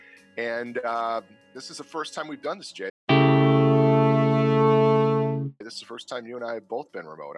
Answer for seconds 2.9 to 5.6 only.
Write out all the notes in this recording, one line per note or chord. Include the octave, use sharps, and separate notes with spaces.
C#3 A3 E4 G4